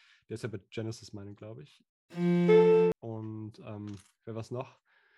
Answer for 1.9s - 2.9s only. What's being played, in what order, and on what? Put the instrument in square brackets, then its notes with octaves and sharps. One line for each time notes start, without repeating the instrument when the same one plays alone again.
[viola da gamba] F3
[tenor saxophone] A4